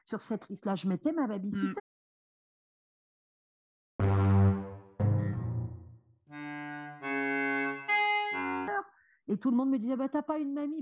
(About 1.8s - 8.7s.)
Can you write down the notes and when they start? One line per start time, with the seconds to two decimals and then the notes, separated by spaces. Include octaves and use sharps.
4.00 G2
5.00 G#2 C3 E3 G#3
5.18 G2
5.33 F2 A#2
6.29 D3
7.03 C#3
7.89 G#4
8.34 F#2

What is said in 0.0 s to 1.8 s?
Sur cette liste-là, je mettais ma babysitter.